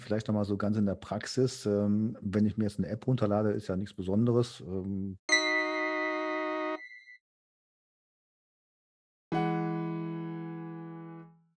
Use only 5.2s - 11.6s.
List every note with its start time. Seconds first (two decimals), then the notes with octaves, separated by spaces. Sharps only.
5.29 D#4 F#4 D#5 B6 C7
9.32 E3 G#3 F#5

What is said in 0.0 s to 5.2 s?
vielleicht nochmal so ganz in der Praxis. Ähm, wenn ich mir jetzt eine App runterlade, ist ja nichts Besonderes. Ähm,